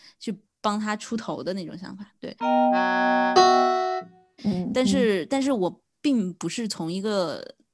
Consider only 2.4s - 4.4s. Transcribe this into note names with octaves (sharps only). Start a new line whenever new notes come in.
B3 A#4 D#5 G5
F#3
F#4 E5